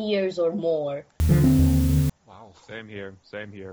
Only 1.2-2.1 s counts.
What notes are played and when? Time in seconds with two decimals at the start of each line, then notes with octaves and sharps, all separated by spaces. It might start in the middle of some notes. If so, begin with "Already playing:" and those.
Already playing: D#2
1.29 D3 F3
1.44 C4
1.59 D#2
1.89 D3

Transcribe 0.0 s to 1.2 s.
years or more.